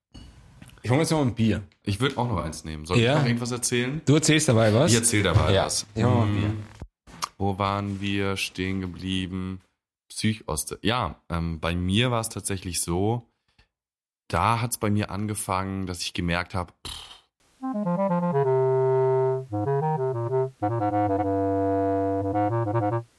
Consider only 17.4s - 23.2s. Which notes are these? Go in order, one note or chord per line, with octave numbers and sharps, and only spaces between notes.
C4
G#3
F3
G3
F3
F3
C#3
C3
G#2
C#3
D#3
C3
A#2
C3
G#2
A#2
G#2
G#2
G2
G#2
G2
G2
G#2
A#2
G#2
A#2
G#2
A#2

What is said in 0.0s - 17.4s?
Ich hole jetzt noch ein Bier. Ich würde auch noch eins nehmen. Soll Ja. ich noch irgendwas erzählen? Du erzählst dabei was? Ich erzähl dabei Ja. was. Ein Hm. Wo waren wir stehen geblieben? Psychoste. Ja, ähm, bei mir war es tatsächlich so, da hat es bei mir angefangen, dass ich gemerkt habe,